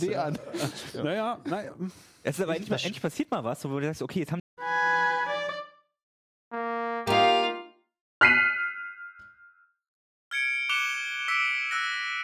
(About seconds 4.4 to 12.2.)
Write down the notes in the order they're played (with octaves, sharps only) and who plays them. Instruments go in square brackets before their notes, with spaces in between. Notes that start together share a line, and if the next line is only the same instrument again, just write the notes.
[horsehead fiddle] B4 G#5
D5
[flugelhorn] A#3
[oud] A#3 D#4 [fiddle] F4 F5 [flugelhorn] G4
[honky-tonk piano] F6 F#6 B6 C7 D#7
[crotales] F6 G#6 C#7 D7
D6 F#6 C#7 E7 F7 G7
D6 E6 B6 D7
E6 F#6 A#6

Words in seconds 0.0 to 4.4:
AMD an. Naja, naja, Es ist aber endlich, mal, endlich passiert mal was, wo du sagst, okay, jetzt haben